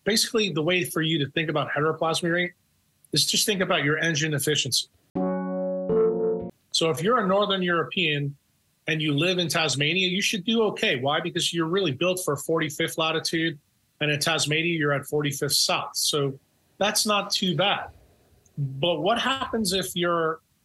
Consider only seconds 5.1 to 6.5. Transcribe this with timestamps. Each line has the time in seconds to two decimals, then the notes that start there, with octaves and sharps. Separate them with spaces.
5.15 F#3 C#4 F#4
5.89 F3 A#3 A4